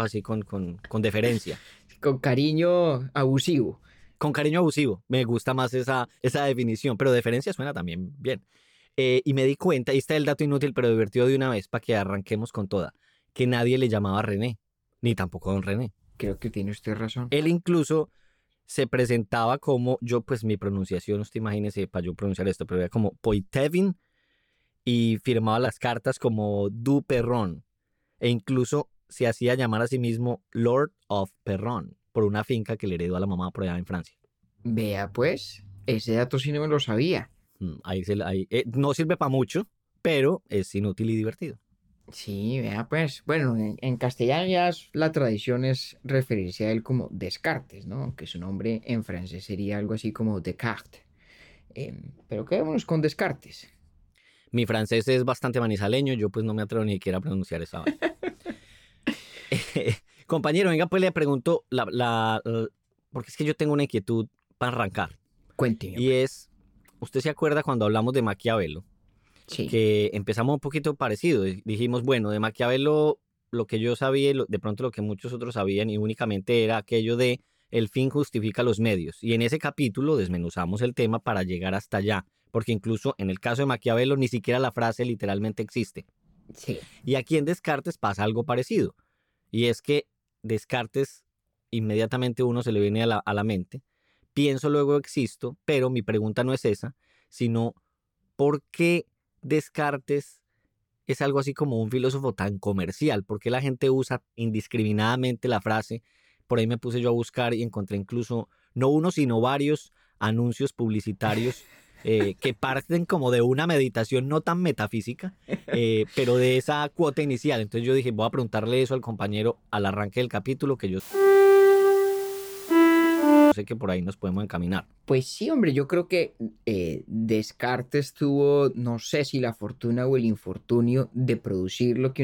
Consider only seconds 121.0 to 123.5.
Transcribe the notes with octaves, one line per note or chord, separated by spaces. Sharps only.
G4
E4
D4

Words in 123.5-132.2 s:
sé que por ahí nos podemos encaminar. Pues sí, hombre, yo creo que eh, Descartes tuvo, no sé si la fortuna o el infortunio de producir lo que